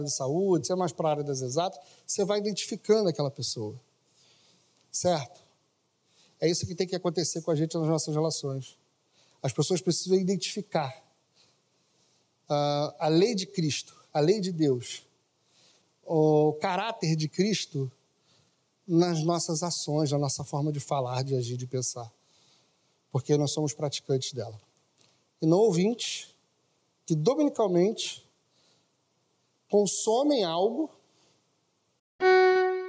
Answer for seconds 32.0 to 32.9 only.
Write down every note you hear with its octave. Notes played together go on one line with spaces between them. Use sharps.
F#4